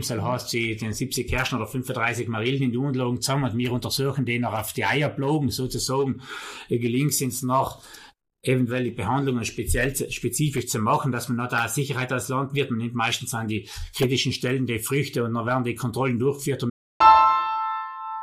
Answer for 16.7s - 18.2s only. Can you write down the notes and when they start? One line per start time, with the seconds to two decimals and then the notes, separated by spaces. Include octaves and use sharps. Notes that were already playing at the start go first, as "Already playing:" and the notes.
17.00 A5 C6 E6